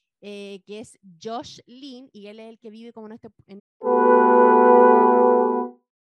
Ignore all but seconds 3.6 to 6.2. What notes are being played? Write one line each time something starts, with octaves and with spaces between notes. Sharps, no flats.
A3 B3 F#4 G4 A4 B4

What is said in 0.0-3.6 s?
eh, que es Josh Lynn, y él es el que vive como en este, en